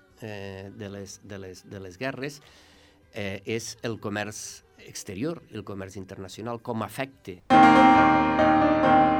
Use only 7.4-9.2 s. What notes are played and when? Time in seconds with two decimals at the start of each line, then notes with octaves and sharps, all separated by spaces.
7.50 D#2 D#3 C4
7.63 A#3
7.75 C4
7.95 D#2 D#3
8.39 D#2 D#3 D#4
8.61 D4
8.83 D#2 D#3 C4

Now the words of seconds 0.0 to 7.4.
eh, de, les, de, les, de les guerres eh, és el comerç exterior, el comerç internacional, com afecta.